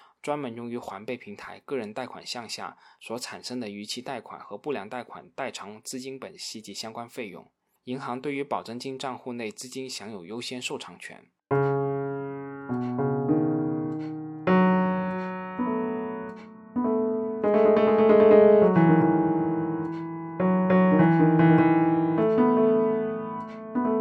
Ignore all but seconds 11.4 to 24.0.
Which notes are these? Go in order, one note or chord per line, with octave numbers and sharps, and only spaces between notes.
C#3
B2
C#3
D#3
F#3
B3
A3
B3
A3
G#3
A3
G#3
A3
G#3
A3
G#3
A3
G#3
F#3
E3
D#3
E3
F#3
F#3
D#3
E3
D#3
E3
D#3
E3
A3
B3
A3
B3
A3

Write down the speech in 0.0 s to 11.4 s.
专门用于还备平台个人贷款项下所产生的逾期贷款和不良贷款代偿资金本息及相关费用。银行对于保证金账户内资金享有优先受偿权。